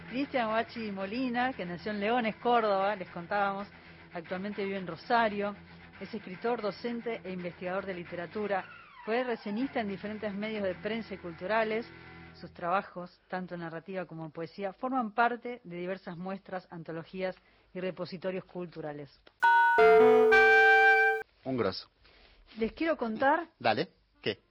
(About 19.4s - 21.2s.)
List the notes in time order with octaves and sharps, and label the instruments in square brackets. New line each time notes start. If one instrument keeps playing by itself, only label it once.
[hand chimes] A#5 F#6
[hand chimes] A4 [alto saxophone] F5
[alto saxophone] B3
G5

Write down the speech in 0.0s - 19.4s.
Cristian Guachi Molina, que nació en Leones, Córdoba, les contábamos, actualmente vive en Rosario, es escritor, docente e investigador de literatura, fue reseñista en diferentes medios de prensa y culturales, sus trabajos, tanto en narrativa como en poesía, forman parte de diversas muestras, antologías y repositorios culturales.